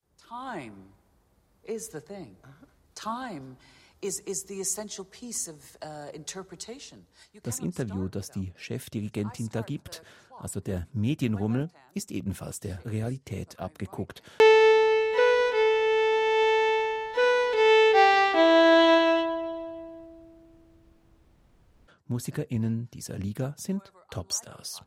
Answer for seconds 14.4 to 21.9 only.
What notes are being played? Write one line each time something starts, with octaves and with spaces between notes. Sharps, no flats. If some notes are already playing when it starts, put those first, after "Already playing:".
Already playing: A4
B4
A4
B4
A4
G4
E4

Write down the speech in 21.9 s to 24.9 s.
MusikerInnen dieser Liga sind Topstars.